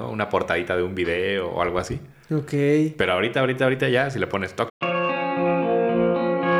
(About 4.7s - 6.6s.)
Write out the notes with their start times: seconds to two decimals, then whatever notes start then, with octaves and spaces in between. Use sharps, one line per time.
4.82 F3 C#5
5.09 C#4
5.37 F3
5.62 A#3
5.89 F3
6.16 C#4
6.43 F3 C#5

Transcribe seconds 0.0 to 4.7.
¿no? Una portadita de un video o algo así. Ok. Pero ahorita, ahorita, ahorita ya, si le pones Talk